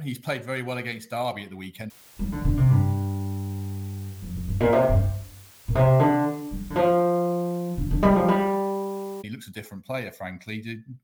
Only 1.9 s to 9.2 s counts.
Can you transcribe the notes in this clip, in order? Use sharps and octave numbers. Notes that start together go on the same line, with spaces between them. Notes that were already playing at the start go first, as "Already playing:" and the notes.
G3
D3
D3
C3
G2
F2
F2
G2
A#2
C3
G2
A#2
C3
D3
G3
D3
F3
D3
D3
G3
F3
G3